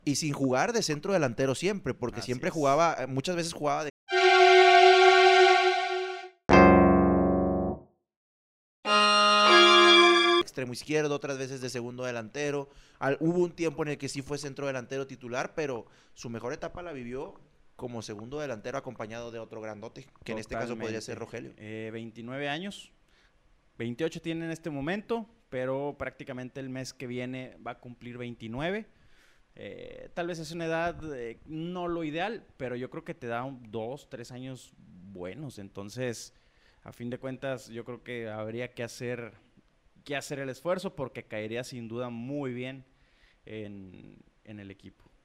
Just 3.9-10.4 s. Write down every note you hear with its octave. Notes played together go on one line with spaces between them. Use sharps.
F#4 F5 G5
C#2 F#2 C5
G#3 F6
F4 D6 G#6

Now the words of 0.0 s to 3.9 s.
Y sin jugar de centro delantero siempre, porque siempre jugaba, eh, muchas veces jugaba de